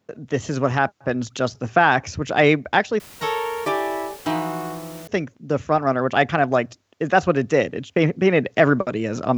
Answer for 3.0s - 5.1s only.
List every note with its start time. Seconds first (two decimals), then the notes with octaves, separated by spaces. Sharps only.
3.21 A4 A#4 C#5 A#5
3.66 E4 G4 D5 G#5
4.26 E3 F3 D#4 F#4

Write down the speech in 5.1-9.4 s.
think the frontrunner, which I kind of liked that's what it did. It painted everybody as on